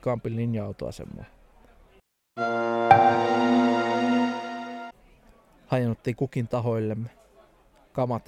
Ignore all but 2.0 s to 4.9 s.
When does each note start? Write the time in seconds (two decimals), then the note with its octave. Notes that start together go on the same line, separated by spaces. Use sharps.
2.39 A#2 F5
2.91 B3 G5 A#5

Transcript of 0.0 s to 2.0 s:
Kampin linja-autoasemaa.